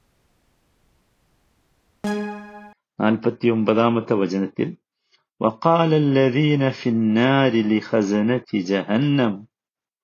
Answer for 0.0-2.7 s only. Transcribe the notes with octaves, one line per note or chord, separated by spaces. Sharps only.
G#3 G#5